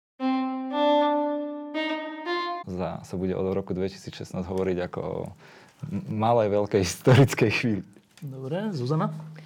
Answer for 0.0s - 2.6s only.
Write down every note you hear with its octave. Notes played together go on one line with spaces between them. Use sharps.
C4
D4
D#4
F4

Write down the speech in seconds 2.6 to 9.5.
za, sa bude od roku 2016 hovoriť ako o malej, veľkej historickej chvíli. Dobre, Zuzana?